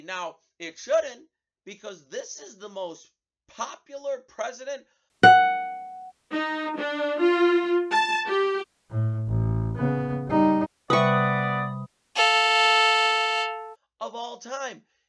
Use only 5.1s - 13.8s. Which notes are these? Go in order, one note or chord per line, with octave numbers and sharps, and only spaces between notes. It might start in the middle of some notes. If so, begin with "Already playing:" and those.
F#5
D#4
D4
F4
A5
G4
A2
A1
C#3 B3
G3 D#4
C3 G3 B3 B4 D5 E5 C#6 D#6
A4 F5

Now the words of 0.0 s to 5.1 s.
Now, it shouldn't because this is the most popular president